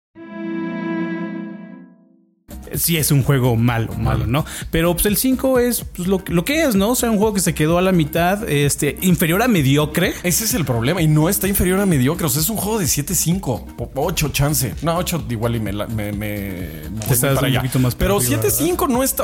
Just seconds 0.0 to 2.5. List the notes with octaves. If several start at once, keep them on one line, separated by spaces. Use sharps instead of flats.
F3 F#3 G#3 A#3 C4 E4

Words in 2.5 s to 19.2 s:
sí es un juego malo, malo, ¿no? Pero pues el 5 es pues, lo, lo, que es, ¿no? O sea, un juego que se quedó a la mitad, este, inferior a mediocre. Ese es el problema. Y no está inferior a mediocre. O sea, es un juego de 7-5. 8 chance. No, 8 igual y me... me, me, estás un poquito más Pero 7-5 no está...